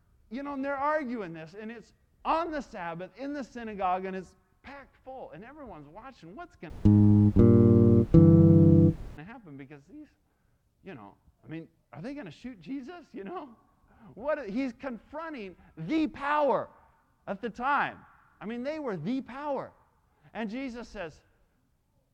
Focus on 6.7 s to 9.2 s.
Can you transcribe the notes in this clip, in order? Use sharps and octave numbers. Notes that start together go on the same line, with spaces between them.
G#2
G2 A#2
G2 D3 E3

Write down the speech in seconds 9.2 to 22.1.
to happen because these, you know, I mean, are they going to shoot Jesus? You know, what he's confronting the power at the time. I mean, they were the power, and Jesus says,